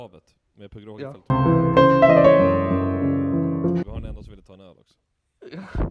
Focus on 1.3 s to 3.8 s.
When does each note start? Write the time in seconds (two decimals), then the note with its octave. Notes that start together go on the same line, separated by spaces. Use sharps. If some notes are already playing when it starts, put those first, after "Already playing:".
Already playing: C#2 C3 C5
1.45 E3
1.77 C#3 C5
2.02 E5
2.08 E3 D#5
2.17 D5
2.24 C#5
2.39 F#2
2.70 F#2
3.02 C#3
3.33 E3
3.64 F3